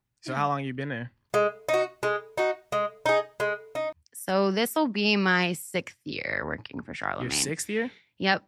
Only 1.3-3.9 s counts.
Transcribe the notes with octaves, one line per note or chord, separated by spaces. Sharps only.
G#3
D#4
F#4
G#3
D#4 F#4
G#3
D#4 G#4
G#3
D#4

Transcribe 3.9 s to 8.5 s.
so this will be my sixth year working for Your charlamagne sixth year? Yep.